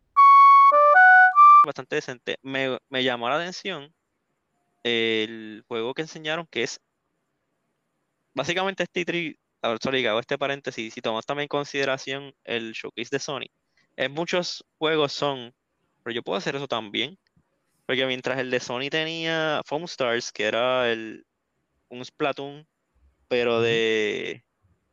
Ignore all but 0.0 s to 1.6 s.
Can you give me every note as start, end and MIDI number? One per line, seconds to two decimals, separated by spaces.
0.17 0.68 85
0.72 0.92 74
0.95 1.27 78
1.36 1.61 86